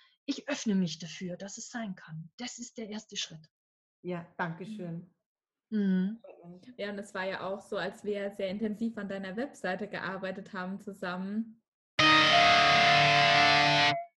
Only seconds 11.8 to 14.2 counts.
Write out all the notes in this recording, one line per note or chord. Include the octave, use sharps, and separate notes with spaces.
D3 D#4 D#5
F5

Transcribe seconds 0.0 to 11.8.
ich öffne mich dafür, dass es sein kann. Das ist der erste Schritt. Ja, danke schön. Mhm. Ja, und es war ja auch so, als wir sehr intensiv an deiner Webseite gearbeitet haben zusammen.